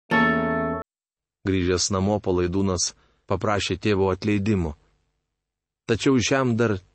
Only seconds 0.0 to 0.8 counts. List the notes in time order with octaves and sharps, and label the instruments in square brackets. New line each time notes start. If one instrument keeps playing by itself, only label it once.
[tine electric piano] E2 C#4 C#6 [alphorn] A3 [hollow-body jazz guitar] A#3 [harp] A4